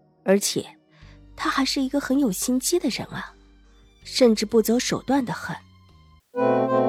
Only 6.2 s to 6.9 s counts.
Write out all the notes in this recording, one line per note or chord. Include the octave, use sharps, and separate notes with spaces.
B2 A3 C4 B4
B2 A3 C4 C5